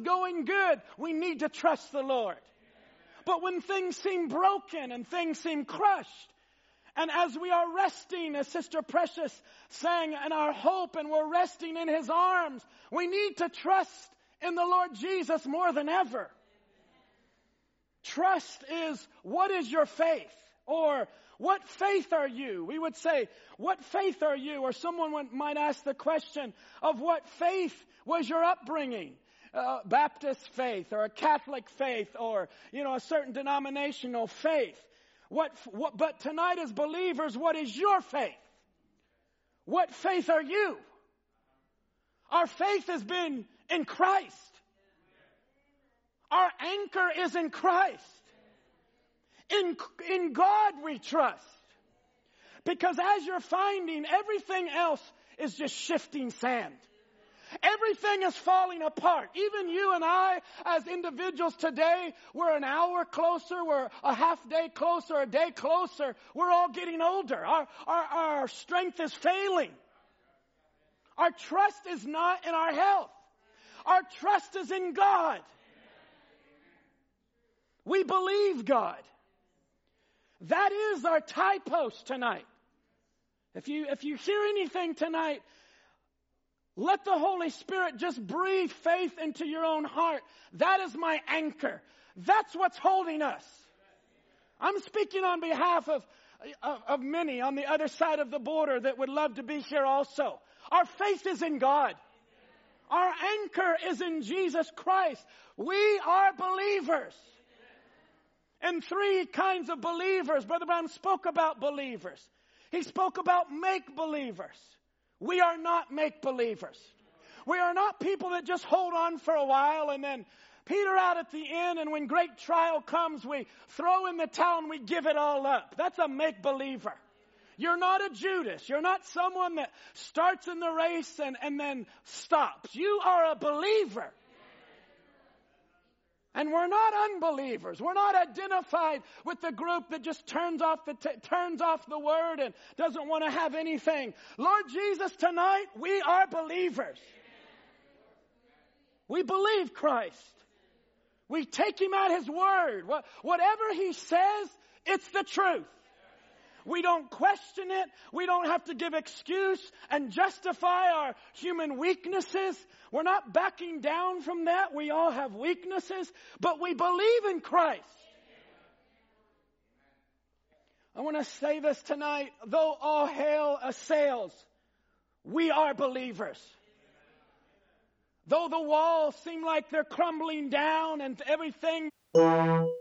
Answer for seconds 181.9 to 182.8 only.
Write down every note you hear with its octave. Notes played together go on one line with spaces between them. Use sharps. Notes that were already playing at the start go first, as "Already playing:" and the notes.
E3 B4